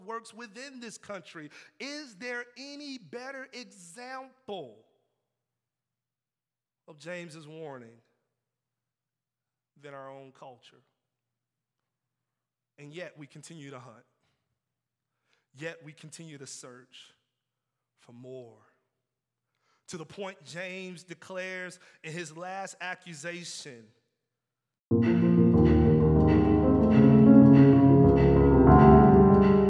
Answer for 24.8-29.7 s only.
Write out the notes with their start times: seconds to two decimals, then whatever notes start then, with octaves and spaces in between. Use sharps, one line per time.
24.91 A#2
25.06 F3
25.22 F3
25.37 A#2
25.54 D#2
25.69 D#2
25.85 D#2
26.00 D#2
26.16 G#2
26.32 D#3
26.47 G#2
26.63 C4
26.79 A3
26.94 C#3
27.10 A3
27.26 C#4
27.41 C#3
27.57 C#3
27.73 C#3
27.89 F3
28.04 C#2
28.20 C#2
28.36 C#2
28.51 C3
28.67 D2
28.83 G3
28.99 G3
29.14 G3
29.30 G#3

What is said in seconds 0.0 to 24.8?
works within this country, is there any better example of James's warning than our own culture? And yet we continue to hunt. Yet we continue to search for more to the point James declares in his last accusation